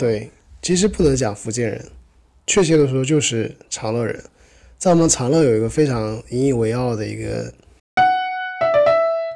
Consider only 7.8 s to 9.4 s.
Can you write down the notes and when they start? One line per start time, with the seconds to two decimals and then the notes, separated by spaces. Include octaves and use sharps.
7.97 F#5
8.61 E5
8.74 D5
8.86 E5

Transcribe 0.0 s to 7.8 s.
对，其实不能讲福建人，确切的说就是长乐人。在我们长乐有一个非常引以为傲的一个